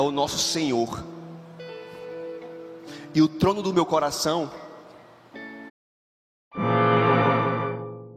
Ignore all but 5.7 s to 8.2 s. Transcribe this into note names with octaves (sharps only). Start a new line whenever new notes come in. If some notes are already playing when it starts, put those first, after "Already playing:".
A#2 C#3 E3 F3 D6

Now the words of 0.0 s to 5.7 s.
o nosso Senhor. E o trono do meu coração